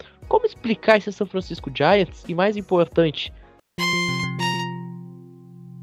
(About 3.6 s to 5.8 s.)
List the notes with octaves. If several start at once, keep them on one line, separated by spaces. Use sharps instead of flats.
F3 C6
F3
C3
C3
F3 A#5
F3